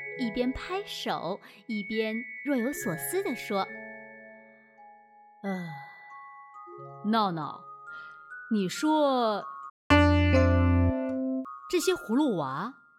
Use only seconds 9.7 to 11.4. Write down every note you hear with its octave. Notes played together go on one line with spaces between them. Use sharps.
F2 D4
C4 C5 E5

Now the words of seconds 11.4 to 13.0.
这些葫芦娃，